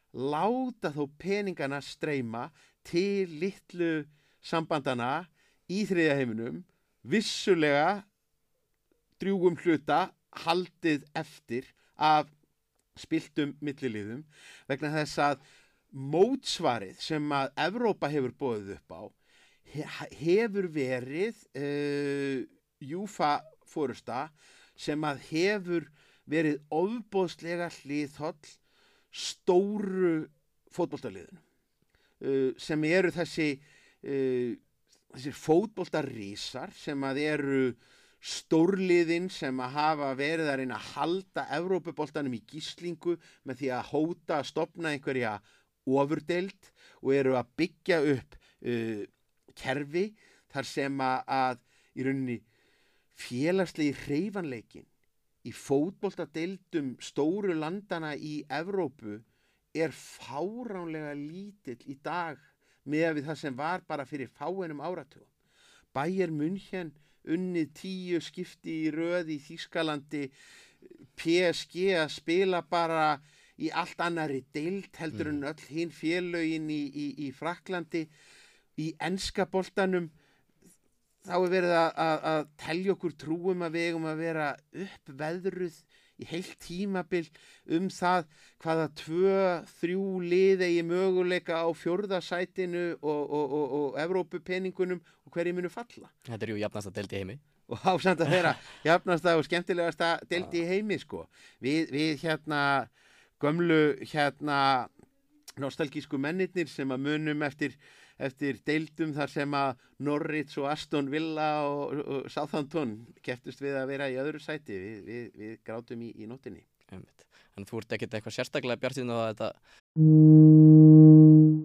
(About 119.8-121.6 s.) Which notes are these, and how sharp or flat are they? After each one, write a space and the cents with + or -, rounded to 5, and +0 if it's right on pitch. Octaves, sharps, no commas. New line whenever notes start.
D#3 -5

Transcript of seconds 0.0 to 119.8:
láta þó peningana streyma til litlu sambandana í þriðja heiminum vissulega drjúgum hluta haldið eftir af spiltum milliliðum vegna þess að mótsvarið sem að Evrópa hefur bóðið upp á hefur verið uh, Júfa fórusta sem að hefur verið ofbóðslega hliðholl stóru fótbolltaliðinu uh, sem eru þessi uh, þessir fótbolltarísar sem að eru stórliðin sem að hafa verið að reyna að halda Evrópuboltanum í gíslingu með því að hóta að stopna einhverja ofurdelt og eru að byggja upp uh, kerfi þar sem að, að í rauninni félagslegi hreyfanleikin í fótboltadeildum stóru landana í Evrópu er fáránlega lítill í dag með við það sem var bara fyrir fáinum áratugum. Bæjar München unnið tíu skipti í röði í Þískalandi PSG að spila bara í allt annari deilt heldur mm. en öll hinn félögin í, í, í Fraklandi í ennskaboltanum þá er verið að, að, að telja okkur trúum að vegum að vera uppveðruð í heilt tímabil um það hvaða tvö, þrjú liðegi möguleika á fjörðasætinu og, og, og, og Evrópupeningunum og hverju munu falla. Þetta er ju jafnast að delta í heimi. Og ásamt að vera jafnast að og skemmtilegast að delta í heimi sko. Við, við hérna gömlu hérna nostalgísku mennirnir sem að munum eftir, eftir deildum þar sem að Norris og Aston Villa og, og Southampton keftust við að vera í öðru sæti. Við, við, við grátum í, í nótinni En þú ert ekkert eitthvað sérstaklega bjartinn á þetta,